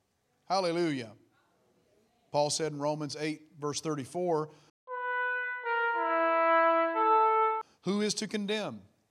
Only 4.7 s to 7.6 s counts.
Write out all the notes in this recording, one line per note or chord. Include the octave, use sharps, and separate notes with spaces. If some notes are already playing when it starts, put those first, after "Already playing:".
B4
A#4
E4
A4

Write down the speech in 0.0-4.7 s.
Hallelujah. Paul said in Romans 8, verse 34,